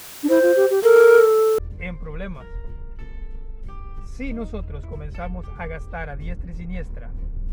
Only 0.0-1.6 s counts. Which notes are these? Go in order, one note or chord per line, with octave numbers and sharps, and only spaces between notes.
D4
E4 C5
F4
G4
G4
A4 A#4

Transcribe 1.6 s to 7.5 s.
en problemas si nosotros comenzamos a gastar a diestra y siniestra